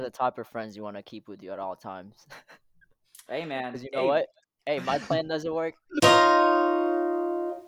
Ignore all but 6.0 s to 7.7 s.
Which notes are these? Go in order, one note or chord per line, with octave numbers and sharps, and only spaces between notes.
D#4 F4 C#5 D#5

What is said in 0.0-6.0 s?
the type of friends you want to keep with you at all times. hey man you know hey, what? Hey, my plan doesn't work.